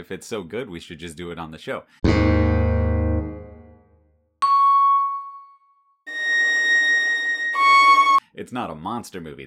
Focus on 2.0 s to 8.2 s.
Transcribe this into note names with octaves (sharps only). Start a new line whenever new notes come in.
D#2 G#2
C#6
A#6
C#6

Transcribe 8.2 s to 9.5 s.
It's not a monster movie.